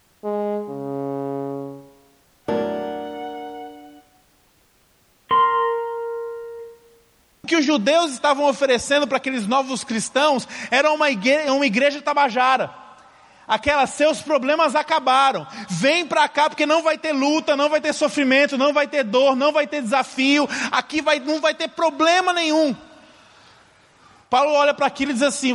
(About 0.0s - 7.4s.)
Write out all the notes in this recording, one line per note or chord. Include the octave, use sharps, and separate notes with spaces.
G#3
C#3
E2 A2 F#3 D4 A#4 F#5
A#4 C6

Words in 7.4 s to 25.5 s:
que os judeus estavam oferecendo para aqueles novos cristãos era uma igreja, uma igreja tabajara aquelas seus problemas acabaram. Vem para cá porque não vai ter luta, não vai ter sofrimento, não vai ter dor, não vai ter desafio. Aqui vai, não vai ter problema nenhum. Paulo olha para aquilo e diz assim: